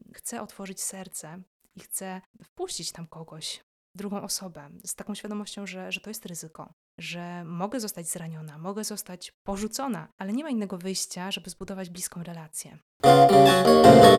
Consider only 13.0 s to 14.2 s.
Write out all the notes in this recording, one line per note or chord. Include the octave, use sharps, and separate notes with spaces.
C#3 B3 F4
C#3 G3
F#3 F#4 G#5 A5
D#2 C#5
A1 E2 A#2 C#3 F3 C5
A#1 G2 A4 D#5 C#6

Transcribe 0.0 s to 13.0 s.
chcę otworzyć serce i chcę wpuścić tam kogoś, drugą osobę, z taką świadomością, że, że to jest ryzyko, że mogę zostać zraniona, mogę zostać porzucona, ale nie ma innego wyjścia, żeby zbudować bliską relację.